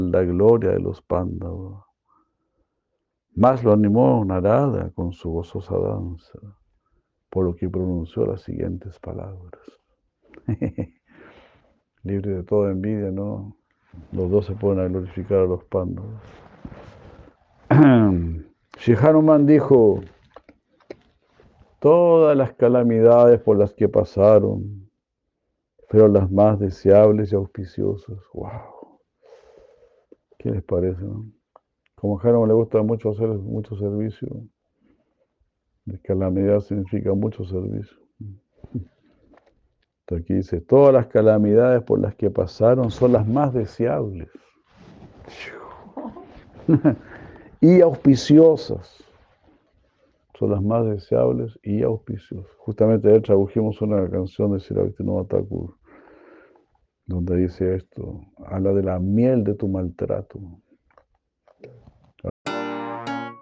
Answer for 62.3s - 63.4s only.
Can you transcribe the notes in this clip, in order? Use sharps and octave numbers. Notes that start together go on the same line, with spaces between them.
A#2 G3 D4
C#4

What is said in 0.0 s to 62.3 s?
la gloria de los Pándavas. Más lo animó Narada con su gozosa danza, por lo que pronunció las siguientes palabras. Libre de toda envidia, ¿no? Los dos se ponen a glorificar a los Pándavas. Shi Hanuman dijo, todas las calamidades por las que pasaron, pero las más deseables y auspiciosas. ¡Wow! ¿Qué les parece? No? Como a Hanuman le gusta mucho hacer mucho servicio, de calamidad significa mucho servicio. Aquí dice, todas las calamidades por las que pasaron son las más deseables y auspiciosas son las más deseables y auspiciosas. Justamente ayer tradujimos una canción de Siractinova Thakur, donde dice esto, habla de la miel de tu maltrato. A